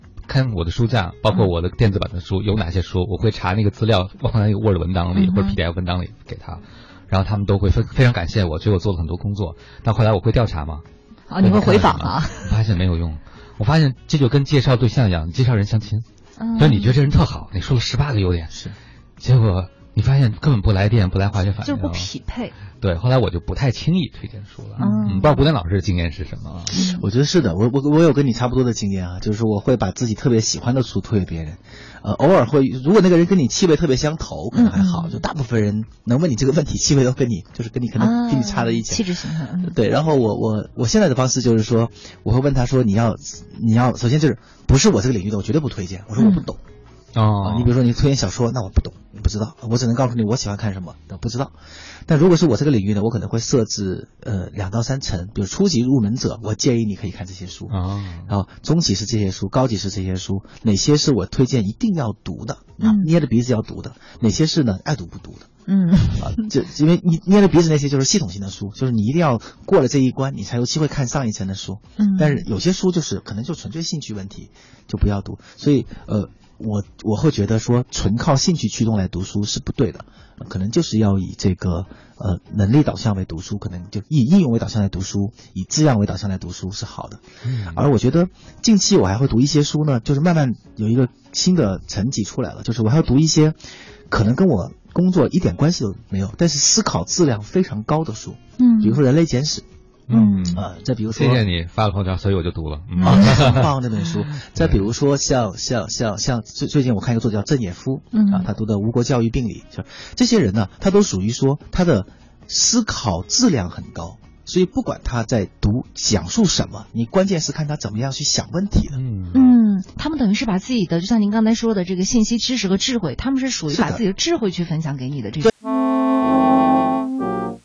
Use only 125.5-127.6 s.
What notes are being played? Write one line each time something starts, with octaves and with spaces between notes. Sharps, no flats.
A3 C4
G#1 F3 G5
A#1 F#3 A#3 G4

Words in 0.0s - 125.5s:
看我的书架，包括我的电子版的书有哪些书，我会查那个资料放在 Word 文档里或者 PDF 文档里给他。然后他们都会非非常感谢我，所以我做了很多工作。但后来我会调查吗？啊，你会回访啊？发现没有用。我发现这就跟介绍对象一样，介绍人相亲。就是你觉得这人特好，你说了十八个优点，是，结果。你发现根本不来电，不来化学反应，就不匹配。对，后来我就不太轻易推荐书了。嗯，不知道古典老师的经验是什么？我觉得是的，我我我有跟你差不多的经验啊，就是我会把自己特别喜欢的书推给别人。呃，偶尔会，如果那个人跟你气味特别相投，可能还好。就大部分人能问你这个问题，气味都跟你就是跟你可能跟你差在一起。气质形象。对，然后我我我现在的方式就是说，我会问他说，你要你要首先就是不是我这个领域的，我绝对不推荐。我说我不懂。哦，你比如说你推荐小说，那我不懂，你不知道，我只能告诉你我喜欢看什么，不知道。但如果是我这个领域呢，我可能会设置呃两到三层，比如初级入门者，我建议你可以看这些书啊，然后中级是这些书，高级是这些书，哪些是我推荐一定要读的，捏着鼻子要读的，哪些是呢爱读不读的，嗯。啊，就因为你捏着鼻子那些就是系统性的书，就是你一定要过了这一关，你才有机会看上一层的书，嗯，但是有些书就是可能就纯粹兴趣问题，就不要读，所以呃。我我会觉得说纯靠兴趣驱动来读书是不对的，可能就是要以这个呃能力导向为读书，可能就以应用为导向来读书，以质量为导向来读书是好的。而我觉得近期我还会读一些书呢，就是慢慢有一个新的层级出来了，就是我还要读一些可能跟我工作一点关系都没有，但是思考质量非常高的书。嗯，比如说《人类简史》。嗯啊，再比如说，谢谢你发了朋友圈，所以我就读了。啊，很棒这本书。再比如说，像像像像最最近我看一个作家叫郑也夫，啊，他读的《吴国教育病理》，就这些人呢，他都属于说他的思考质量很高。所以不管他在读讲述什么，你关键是看他怎么样去想问题的。嗯嗯，他们等于是把自己的，就像您刚才说的这个信息、知识和智慧，他们是属于把自己的智慧去分享给你的这种。